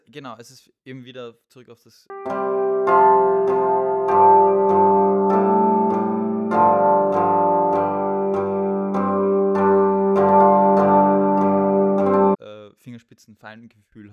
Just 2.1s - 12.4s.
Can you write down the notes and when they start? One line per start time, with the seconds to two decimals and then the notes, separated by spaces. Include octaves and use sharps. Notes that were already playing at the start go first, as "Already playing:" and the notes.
Already playing: G4
2.26 C3 G3
2.87 C3 F3 F4
3.47 C3 F3
4.08 G2 F3 G4
4.69 G2 F3
5.30 A2 G3 A4
5.90 A2 G3
6.51 G2 D3 F3 F4
7.12 G2 D3 F3
7.73 G2 G3
8.34 G2 G3
8.94 G2 G3 C4
9.55 G2 G3 D4
10.16 G2 D3 G3 F4
10.28 D4
10.40 F4
10.77 G2 D3 G3 D4
11.37 G2 G3
11.98 G2 G3
12.06 C4
12.13 D4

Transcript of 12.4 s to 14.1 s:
äh, Fingerspitzen-Feingefühl